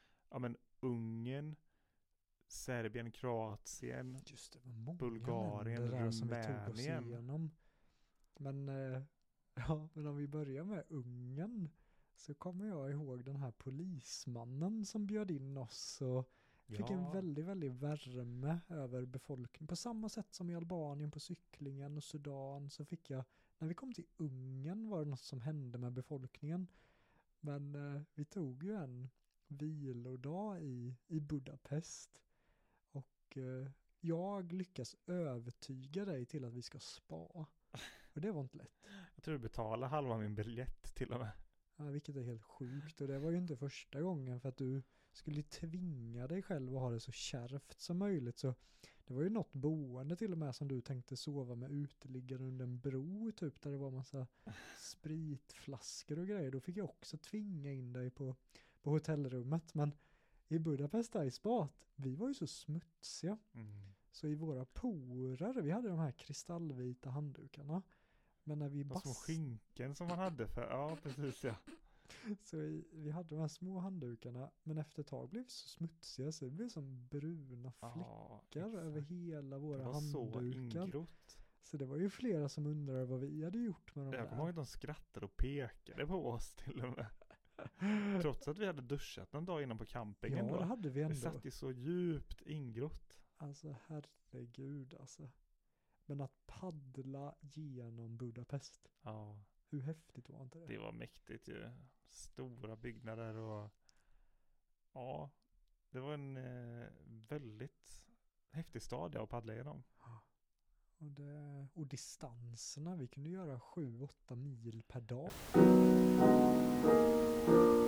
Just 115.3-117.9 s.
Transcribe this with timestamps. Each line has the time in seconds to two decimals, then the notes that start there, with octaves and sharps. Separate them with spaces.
115.54 D#3 F#3 B3
116.18 D3 G#3 B3 D#4 F#4
116.82 A#3 D#4 G#4
117.47 F3 A#3 D4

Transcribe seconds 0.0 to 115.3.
ja men Ungern, Serbien, Kroatien, Just det, Bulgarien, Rumänien. Som vi tog oss igenom. Men, eh, ja, men om vi börjar med Ungern så kommer jag ihåg den här polismannen som bjöd in oss och Fick en Ja. väldigt, väldigt värme över befolkningen. På samma sätt som i Albanien på cyklingen och Sudan så fick jag, när vi kom till Ungern var det något som hände med befolkningen. Men eh, vi tog ju en vilodag i, i Budapest. Och eh, jag lyckas övertyga dig till att vi ska spa. Och det var inte lätt. Jag tror du betalar halva min biljett till och med. Ja, vilket är helt sjukt. Och det var ju inte första gången för att du skulle tvinga dig själv att ha det så kärvt som möjligt. Så det var ju något boende till och med som du tänkte sova med uteliggare under en bro typ där det var massa spritflaskor och grejer. Då fick jag också tvinga in dig på, på hotellrummet. Men i Budapest där i spat, vi var ju så smutsiga. Mm. Så i våra porer, vi hade de här kristallvita handdukarna. Men när vi De små bast skinken som man hade för, ja precis ja. Så i, vi hade de här små handdukarna, men efter ett tag blev vi så smutsiga så det blev som bruna fläckar Ja, över hela Det våra var så handdukar. ingrott. Så det var ju flera som undrade vad vi hade gjort med de Jag kommer ihåg där. att de skrattade och pekade på oss till och med. Trots att vi hade duschat en dag innan på campingen Ja, då. det hade vi Vi ändå. satt ju så djupt ingrott. Alltså herregud alltså. Men att paddla genom Budapest, Ja, hur häftigt var inte det? det var mäktigt ju. Stora byggnader och ja, det var en eh, väldigt häftig stad jag att paddla igenom. Och, det, och distanserna, vi kunde göra 7-8 mil per dag.